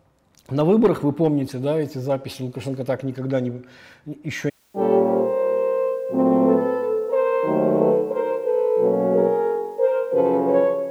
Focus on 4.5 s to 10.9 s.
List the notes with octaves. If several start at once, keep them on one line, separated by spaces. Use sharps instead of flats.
A#2 G3 A#3 C#4 G4 A4
A#4 C5
A#2 F#3 A3 C4
A4 B4
A#4 C5
D#2 D#3 F#3 A3
A4 B4
A#4 C5
A4 B4
B2 F#3 A#3 C#4
G#4 A#4
A#4 C5
F#2 C#3 F3 A4 B4
B4 C#5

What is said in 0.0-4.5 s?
На выборах, вы помните, да, эти записи Лукашенко так никогда не, еще